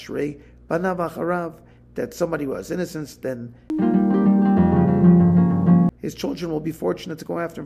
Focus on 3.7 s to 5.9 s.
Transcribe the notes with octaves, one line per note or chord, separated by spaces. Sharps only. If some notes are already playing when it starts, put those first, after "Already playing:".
Already playing: D#4
G3 A#3 F4
G3
C4 G4
G3
C4 G4
F2
C#3 F3
F2
C#3 F3
G2
F3 A#3 C#4
G2
F3 A#3 C#4